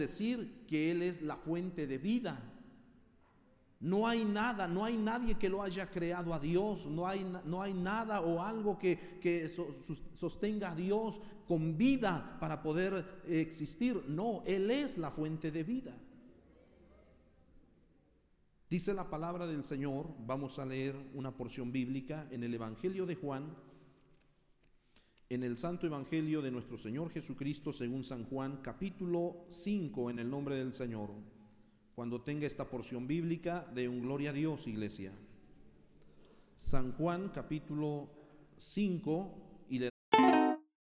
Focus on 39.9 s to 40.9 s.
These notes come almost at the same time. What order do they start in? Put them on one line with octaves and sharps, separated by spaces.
A4 C4 F#4 F4 D#4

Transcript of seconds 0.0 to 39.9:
decir que Él es la fuente de vida. No hay nada, no hay nadie que lo haya creado a Dios, no hay, no hay nada o algo que, que sostenga a Dios con vida para poder existir. No, Él es la fuente de vida. Dice la palabra del Señor, vamos a leer una porción bíblica en el Evangelio de Juan, en el Santo Evangelio de nuestro Señor Jesucristo según San Juan, capítulo 5, en el nombre del Señor cuando tenga esta porción bíblica de un gloria a Dios, iglesia. San Juan capítulo 5 y le